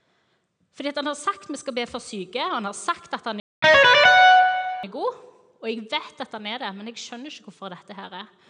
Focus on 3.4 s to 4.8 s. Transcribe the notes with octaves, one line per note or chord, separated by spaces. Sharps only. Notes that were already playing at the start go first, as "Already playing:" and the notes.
D#4
C#5
B4
D5
F#5